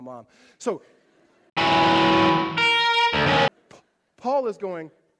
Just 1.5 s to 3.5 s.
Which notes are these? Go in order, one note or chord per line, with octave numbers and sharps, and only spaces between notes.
E3 F#3
A#4
D2
D#2 C#4